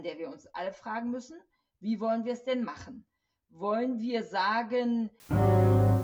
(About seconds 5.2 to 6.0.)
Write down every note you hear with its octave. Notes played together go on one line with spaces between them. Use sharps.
G#2 D#3 F#3 G3 C4 D4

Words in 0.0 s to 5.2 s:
der wir uns alle fragen müssen, wie wollen wir es denn machen? wollen wir sagen,